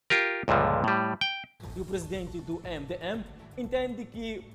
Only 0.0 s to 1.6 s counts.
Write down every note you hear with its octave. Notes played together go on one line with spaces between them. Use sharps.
F4 G4 A#4
C#2 G2 A#2 D3 F3
A2 G3
G5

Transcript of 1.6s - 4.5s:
E o presidente do MDM entende que